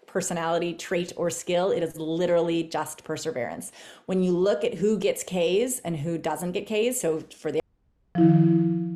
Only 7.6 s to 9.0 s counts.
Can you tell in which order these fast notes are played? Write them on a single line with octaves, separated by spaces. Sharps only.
F3 E4 D#3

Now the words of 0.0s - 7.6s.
personality trait or skill. It is literally just perseverance. When you look at who gets Ks and who doesn't get Ks, so for the